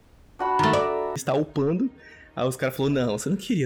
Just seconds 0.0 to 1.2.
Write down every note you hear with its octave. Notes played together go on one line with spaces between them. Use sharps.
D4 F#4 B5
D#3 A3 E5 A#5
D5